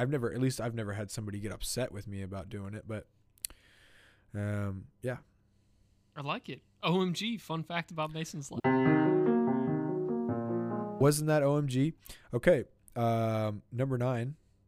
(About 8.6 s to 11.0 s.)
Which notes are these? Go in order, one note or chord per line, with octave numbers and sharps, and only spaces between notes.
C3
D#3
F#3
A#3
C3
D#3
F#3
A#3
A#2
F3
G#3